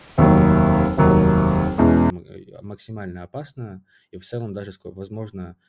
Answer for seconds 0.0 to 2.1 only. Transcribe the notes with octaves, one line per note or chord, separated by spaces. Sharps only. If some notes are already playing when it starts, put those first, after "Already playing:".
F1 D#2 D#3 F#3
F1 D#2 D#3 F#3
E2 B2 G#3 C#4